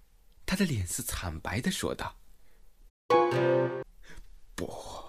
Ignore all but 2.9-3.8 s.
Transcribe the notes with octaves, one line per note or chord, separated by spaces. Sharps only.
F4 B4 G#5 C#6
C3 F3 G3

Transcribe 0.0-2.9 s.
他的脸色惨白的说道